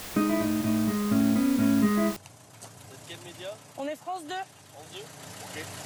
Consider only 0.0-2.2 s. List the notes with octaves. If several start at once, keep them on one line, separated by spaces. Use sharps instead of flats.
G#3 D#4
E4
A2 D#4
A2 D#4
G#3
A2 C#4
B3 C#4
A2 C#4
G#3
E4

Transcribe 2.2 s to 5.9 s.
Vous êtes quel média? On est France 2. France 2 Ok.